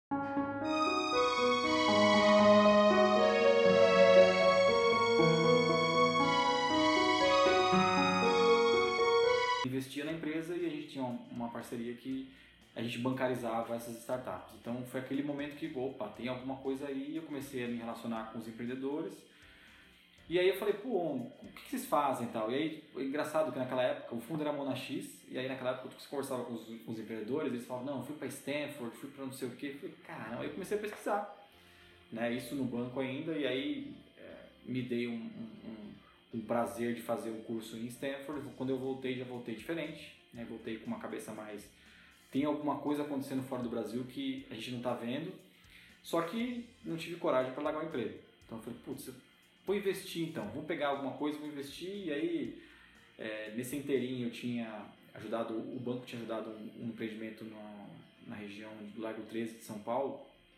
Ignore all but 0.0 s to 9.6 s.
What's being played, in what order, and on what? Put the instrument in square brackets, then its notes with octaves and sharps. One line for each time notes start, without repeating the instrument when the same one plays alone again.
[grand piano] C#4
C#4
[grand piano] D#4 [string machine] D#6
[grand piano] F#4
[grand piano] B4 [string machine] C#6
[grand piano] B3
[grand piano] D#4 [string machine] B5
[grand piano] G#3
[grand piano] G#3 [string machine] D#5
[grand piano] G#3
D#5
F#4
[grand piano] A#3 [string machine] C#5
[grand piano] A#3
[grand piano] F#3 [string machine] E5
[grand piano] F#3
[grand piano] F#4 [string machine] C#6
[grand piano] C#5
A#3
A#3
[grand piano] E3 [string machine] C#6
[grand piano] B3
E4
B3
[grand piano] C#4 [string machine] B5
[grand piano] B4
[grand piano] D#4 [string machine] C#6
[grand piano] F#4
[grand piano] C#5 [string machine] D#6
[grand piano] F#4
F#3
C#4
[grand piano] A#3 [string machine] C#6
[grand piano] A#4
[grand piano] F#4 [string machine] C#6
[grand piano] A#4
[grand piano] B4 [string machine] B5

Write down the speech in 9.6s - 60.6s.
investia na empresa e a gente tinha uma parceria que a gente bancarizava essas startups. Então foi aquele momento que, opa, tem alguma coisa aí, eu comecei a me relacionar com os empreendedores e aí eu falei, pô, o que, vocês fazem e tal? E aí, é engraçado que naquela época o fundo era Mona X, e aí naquela época eu conversava com os, com os empreendedores, eles falavam, não, fui para Stanford, fui para não sei o quê. Eu falei, caramba, aí eu comecei a pesquisar, né, isso no banco ainda, e aí é, me dei um, um, um, prazer de fazer um curso em Stanford. Quando eu voltei, já voltei diferente, né, voltei com uma cabeça mais... Tem alguma coisa acontecendo fora do Brasil que a gente não está vendo, só que não tive coragem para largar o emprego. Então eu falei, putz, vou investir então, vou pegar alguma coisa, vou investir, e aí é, nesse inteirinho eu tinha ajudado, o banco tinha ajudado um, um empreendimento na, na região do Largo 13 de São Paulo,